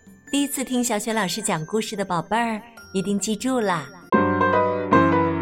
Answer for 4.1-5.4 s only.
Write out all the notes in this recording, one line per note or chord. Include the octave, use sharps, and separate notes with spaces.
G2 F#3 C5
C5
B4 D#5
F#2 E3 C5
B4